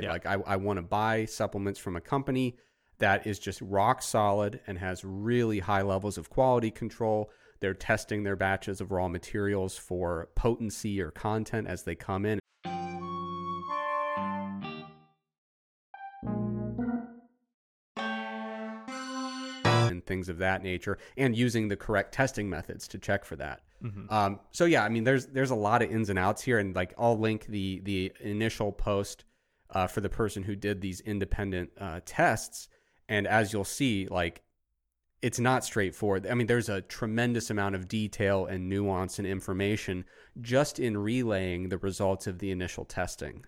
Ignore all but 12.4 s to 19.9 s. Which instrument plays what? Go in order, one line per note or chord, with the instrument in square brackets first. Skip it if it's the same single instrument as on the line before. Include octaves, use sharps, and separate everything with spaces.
[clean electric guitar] F#2 F3 [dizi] G5
[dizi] C#6
[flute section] D4 D5 C6
[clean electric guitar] G2
D#2 G4
[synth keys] G5
A#1 A#2 G#3
[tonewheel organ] A#3 B3
[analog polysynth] A3 [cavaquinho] C#5 G5
[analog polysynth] C4 F#6
[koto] A#2 [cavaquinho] B4 E5 F#5 [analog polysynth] D6 G#6